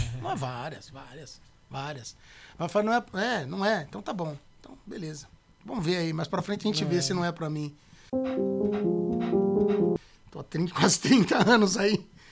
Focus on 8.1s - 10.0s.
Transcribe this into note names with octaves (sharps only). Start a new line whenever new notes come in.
C4
G3
G#3
F3
A#3
G3
G#3
F3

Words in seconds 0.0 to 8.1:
Mas várias, várias, várias. Mas não é, é, não é. Então tá bom. Então, beleza. Vamos ver aí. Mais pra frente a gente vê se não é pra mim.